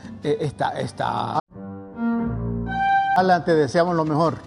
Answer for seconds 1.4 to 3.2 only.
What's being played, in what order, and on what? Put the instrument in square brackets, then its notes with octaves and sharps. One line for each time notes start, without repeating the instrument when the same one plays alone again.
[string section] G2
A#3
A#1
G5